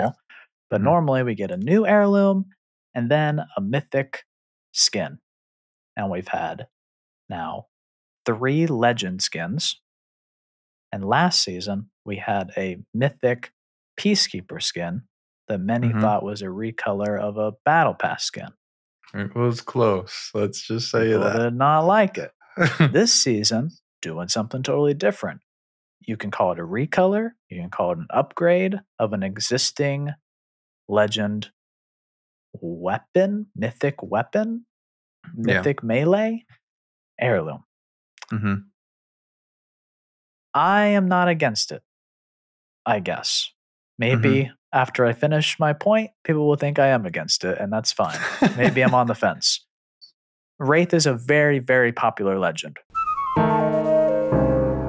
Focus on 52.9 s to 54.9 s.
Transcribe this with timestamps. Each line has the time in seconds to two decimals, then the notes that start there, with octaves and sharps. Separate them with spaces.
52.95 E6
53.05 D#6
53.16 C#6
53.26 C6
53.36 D#3 A3 D#4 A5
53.48 A5
53.60 D#5
53.72 D#5
53.84 D#5
54.08 C5
54.32 C2 C3 D#3 G#3 C#4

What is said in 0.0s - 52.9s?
Yeah. But Mhm. normally we get a new heirloom and then a mythic skin. And we've had now three legend skins. And last season, we had a mythic peacekeeper skin that many Mhm. thought was a recolor of a battle pass skin. It was close. Let's just say People that. did not like it. this season, doing something totally different. You can call it a recolor, you can call it an upgrade of an existing legend weapon, mythic weapon, Yeah. mythic melee, heirloom. Mm-hmm. I am not against it, I guess. Maybe mm-hmm. after I finish my point, people will think I am against it, and that's fine. Maybe I'm on the fence. Wraith is a very, very popular legend.